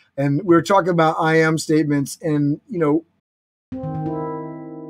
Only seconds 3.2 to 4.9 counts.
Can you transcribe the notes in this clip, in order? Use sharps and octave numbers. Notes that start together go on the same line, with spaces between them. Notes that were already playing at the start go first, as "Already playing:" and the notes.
C4
D#3
D#3
E4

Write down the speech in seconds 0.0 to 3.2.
And we were talking about I am statements. And, you know,